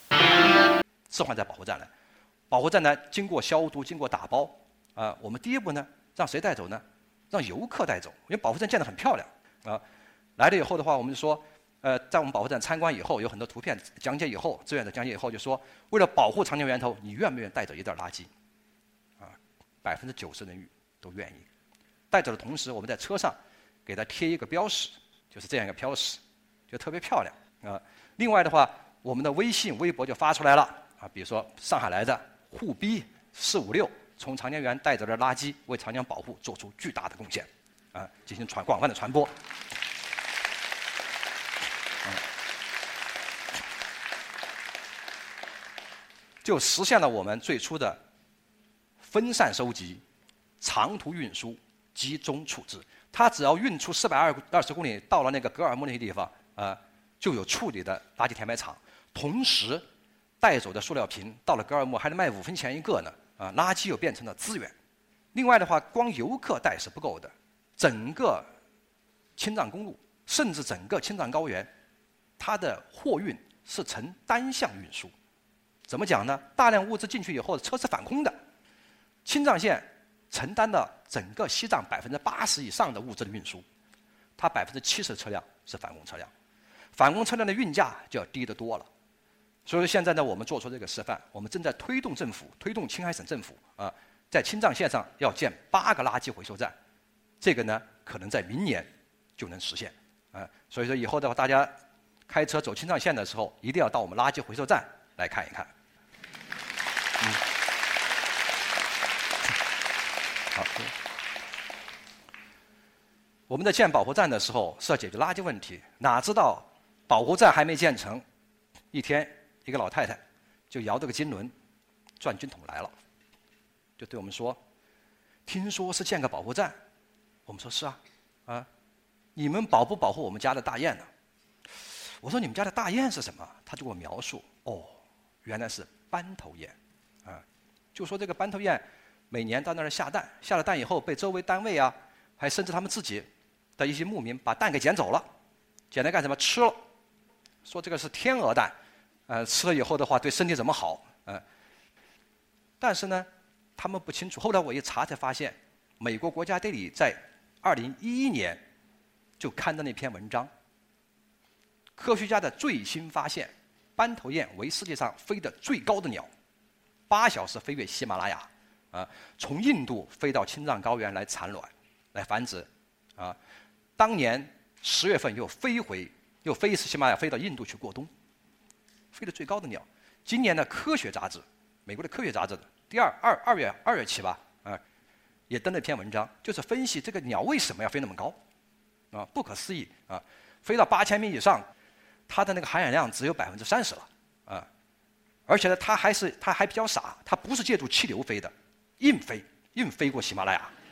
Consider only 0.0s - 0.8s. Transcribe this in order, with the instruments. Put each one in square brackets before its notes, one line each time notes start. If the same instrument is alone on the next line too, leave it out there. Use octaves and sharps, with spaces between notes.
[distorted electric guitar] D3
[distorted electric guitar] E3 [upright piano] F4
[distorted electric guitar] F3
[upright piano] E4
[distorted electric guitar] G3
[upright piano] D4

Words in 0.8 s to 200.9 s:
置换在保护站来。保护站呢，经过消毒、经过打包，啊，我们第一步呢，让谁带走呢？让游客带走，因为保护站建得很漂亮啊。来了以后的话，我们就说。呃，在我们保护站参观以后，有很多图片讲解以后，志愿者讲解以后就说，为了保护长江源头，你愿不愿意带走一袋垃圾？百分之九十的人都愿意。带走的同时，我们在车上给他贴一个标识，就是这样一个标识，就特别漂亮啊。另外的话，我们的微信、微博就发出来了啊，比如说上海来的 沪 B 四五六从长江源带走的垃圾，为长江保护做出巨大的贡献，啊，进行传广泛的传播。就实现了我们最初的分散收集、长途运输、集中处置。它只要运出四百二二十公里，到了那个格尔木那些地方，啊，就有处理的垃圾填埋场。同时，带走的塑料瓶到了格尔木还能卖五分钱一个呢，啊，垃圾又变成了资源。另外的话，光游客带是不够的，整个青藏公路，甚至整个青藏高原，它的货运是呈单向运输。怎么讲呢？大量物资进去以后，车是反空的。青藏线承担了整个西藏百分之八十以上的物资的运输，它百分之七十的车辆是反空车辆，反空车辆的运价就要低得多了。所以说现在呢，我们做出这个示范，我们正在推动政府，推动青海省政府啊，在青藏线上要建八个垃圾回收站，这个呢，可能在明年就能实现啊。所以说以后的话，大家开车走青藏线的时候，一定要到我们垃圾回收站来看一看。好，我们在建保护站的时候是要解决垃圾问题，哪知道保护站还没建成，一天一个老太太就摇着个金轮转军筒来了，就对我们说：“听说是建个保护站。”我们说是啊，啊，你们保不保护我们家的大雁呢？我说你们家的大雁是什么？他就给我描述，哦，原来是斑头雁。啊，就说这个斑头雁每年到那儿下蛋，下了蛋以后被周围单位啊，还甚至他们自己的一些牧民把蛋给捡走了，捡来干什么？吃了，说这个是天鹅蛋，呃，吃了以后的话对身体怎么好？嗯，但是呢，他们不清楚。后来我一查才发现，美国国家地理在二零一一年就刊登了一篇文章，科学家的最新发现：斑头雁为世界上飞得最高的鸟。八小时飞越喜马拉雅，啊，从印度飞到青藏高原来产卵，来繁殖，啊，当年十月份又飞回，又飞一次喜马拉雅，飞到印度去过冬，飞得最高的鸟。今年的科学杂志，美国的科学杂志第二二二月二月期吧，啊，也登了一篇文章，就是分析这个鸟为什么要飞那么高，啊，不可思议啊，飞到八千米以上，它的那个含氧量只有百分之三十了，啊。而且呢，它还是它还比较傻，它不是借助气流飞的，硬飞硬飞过喜马拉雅，